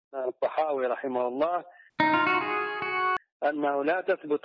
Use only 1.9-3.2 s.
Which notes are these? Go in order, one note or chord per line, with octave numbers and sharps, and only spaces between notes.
D#4
F4
F#4
G#4
F#4